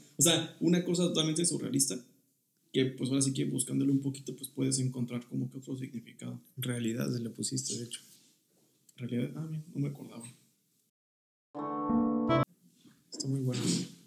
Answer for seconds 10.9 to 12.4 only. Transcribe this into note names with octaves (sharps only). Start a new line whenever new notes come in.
D3 E3 A3
A#3
C3 A3 D4 E4 C5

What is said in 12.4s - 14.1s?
Está muy bueno.